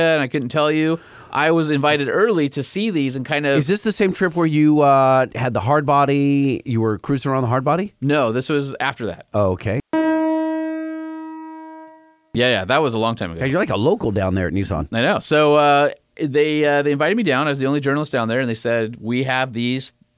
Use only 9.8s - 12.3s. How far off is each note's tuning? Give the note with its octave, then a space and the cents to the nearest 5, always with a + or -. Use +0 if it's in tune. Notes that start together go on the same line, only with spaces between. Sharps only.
D#4 +35